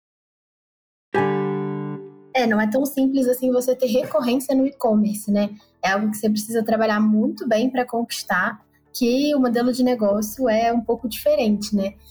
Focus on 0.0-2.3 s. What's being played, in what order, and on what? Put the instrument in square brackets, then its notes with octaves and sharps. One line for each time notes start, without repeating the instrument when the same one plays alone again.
[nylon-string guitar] D3 G3 [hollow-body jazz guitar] G4 G#5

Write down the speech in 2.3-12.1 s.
É, não é tão simples assim você ter recorrência no e-commerce, né? É algo que você precisa trabalhar muito bem para conquistar que o modelo de negócio é um pouco diferente, né?